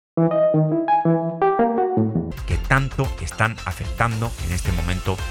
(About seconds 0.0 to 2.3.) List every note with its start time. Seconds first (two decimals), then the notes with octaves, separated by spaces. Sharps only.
0.17 E3
0.31 D#5
0.54 D#3
0.72 E4
0.88 G#5
1.05 E3
1.42 G4
1.59 A#3
1.78 F#4
1.97 A2
2.15 E2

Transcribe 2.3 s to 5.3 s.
que tanto están afectando en este momento